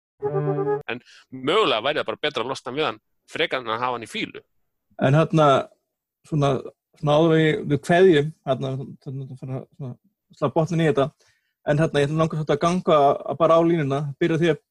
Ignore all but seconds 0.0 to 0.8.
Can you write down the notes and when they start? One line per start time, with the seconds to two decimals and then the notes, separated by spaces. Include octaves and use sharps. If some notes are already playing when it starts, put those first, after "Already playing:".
0.22 D3 G#4
0.33 G4
0.46 G4
0.56 G4
0.65 G#4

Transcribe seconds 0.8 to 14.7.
En mögulega væri það bara betra að losna við hann frekar en að hafa hann í fílu En hérna, svona, svona áður við, við kveðjum, hérna, svona, svona, slá botnin í þetta, en hérna, ég ætla langar svolítið að ganga að bara á línuna, byrja því að